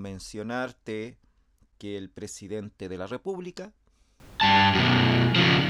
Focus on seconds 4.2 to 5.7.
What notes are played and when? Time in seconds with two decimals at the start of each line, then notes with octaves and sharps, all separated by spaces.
4.41 G2 A5
4.75 F#2 B2
5.36 C#3 F3